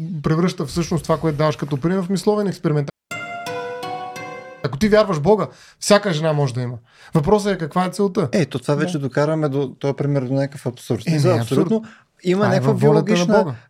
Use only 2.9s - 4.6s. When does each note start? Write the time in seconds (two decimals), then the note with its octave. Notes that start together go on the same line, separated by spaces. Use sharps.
3.11 F5
3.46 B4
3.83 F#4
4.16 C5